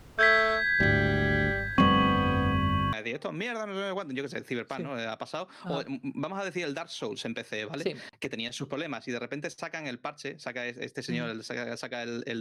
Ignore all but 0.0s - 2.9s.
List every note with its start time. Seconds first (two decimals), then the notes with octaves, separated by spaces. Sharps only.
0.19 A3 G6 G#6 B6
0.80 G#1 D2 G3 E4
1.78 G1 F2 G3 A3 B3 C4 C#6 F#7